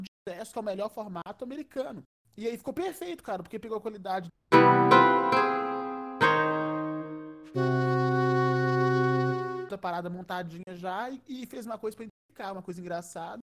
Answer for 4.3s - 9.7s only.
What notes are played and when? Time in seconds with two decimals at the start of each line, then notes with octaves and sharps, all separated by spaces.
4.52 C3 E3 G3 B3
4.91 C4 F4 B4
5.32 C4 G#4
6.21 D#3 D#4 C5 C#5
7.54 C3 F#4